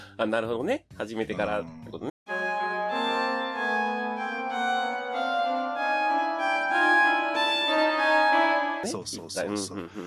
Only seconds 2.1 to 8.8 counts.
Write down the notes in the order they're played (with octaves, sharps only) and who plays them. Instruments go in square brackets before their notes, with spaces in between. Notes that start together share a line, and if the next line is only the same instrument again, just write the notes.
[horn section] F#3 G#3 [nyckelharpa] G#5
[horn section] F#3 G#3
[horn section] A#3 C4 [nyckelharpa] A5
[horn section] A3 B3 [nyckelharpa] G#5
[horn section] A#3 C4 [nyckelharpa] G5
[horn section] A#3 C4 [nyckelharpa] F#5
[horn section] B3 C#4
[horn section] C4 D4 [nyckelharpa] F5
[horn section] C4 D4
[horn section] C#4 D#4 [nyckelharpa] G#5
[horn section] D4 E4
[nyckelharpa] G5
[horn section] D#4 F4 [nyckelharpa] G#5
[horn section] D4 E4
[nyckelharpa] A5
[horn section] C#4 D#4
[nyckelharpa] G#5
[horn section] D4 E4